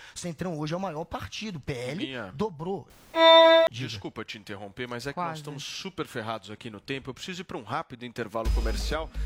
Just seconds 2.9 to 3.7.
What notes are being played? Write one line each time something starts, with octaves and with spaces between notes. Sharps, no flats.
E4